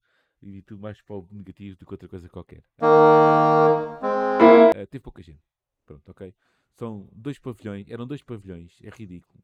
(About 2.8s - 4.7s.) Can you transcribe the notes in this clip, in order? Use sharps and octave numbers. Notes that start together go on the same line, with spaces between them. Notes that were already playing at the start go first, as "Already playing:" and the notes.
D#3 A#3
G#3 C4
A#3 E4